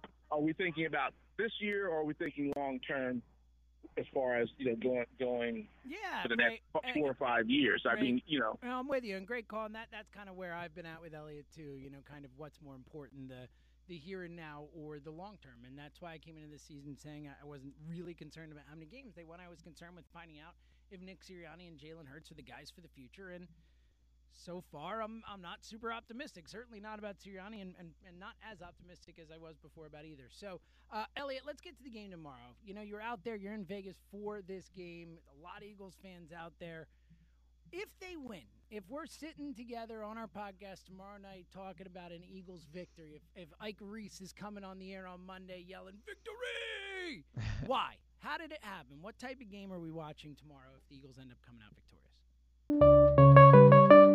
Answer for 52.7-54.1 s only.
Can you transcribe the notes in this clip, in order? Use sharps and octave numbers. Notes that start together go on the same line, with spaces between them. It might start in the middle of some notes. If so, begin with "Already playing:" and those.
Already playing: D4
C#2 D5
C#3 C#5
C#5
G3 B4
C#5
D4 D5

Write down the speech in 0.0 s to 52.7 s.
are we thinking about this year or are we thinking long term as far as, you know, going going yeah, for the next four or five years? I mean, you know. I'm with you and great call and that that's kind of where I've been at with Eliot too, you know, kind of what's more important the the here and now or the long term. And that's why I came into this season saying I wasn't really concerned about how many games they won. I was concerned with finding out if Nick Sirianni and Jalen Hurts are the guys for the future. And so far, I'm I'm not super optimistic. Certainly not about Sirianni, and, and, and not as optimistic as I was before about either. So, uh, Eliot, let's get to the game tomorrow. You know, you're out there, you're in Vegas for this game. A lot of Eagles fans out there. If they win, if we're sitting together on our podcast tomorrow night talking about an Eagles victory, if, if Ike Reese is coming on the air on Monday yelling victory, why? How did it happen? What type of game are we watching tomorrow if the Eagles end up coming out victorious?